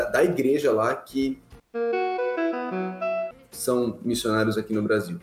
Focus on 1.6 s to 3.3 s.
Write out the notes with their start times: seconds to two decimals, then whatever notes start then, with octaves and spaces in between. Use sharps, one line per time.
1.75 A#3
1.93 F#4
2.18 B4
2.37 E4
2.53 B3
2.71 F#3
3.02 E5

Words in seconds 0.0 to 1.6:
da igreja lá que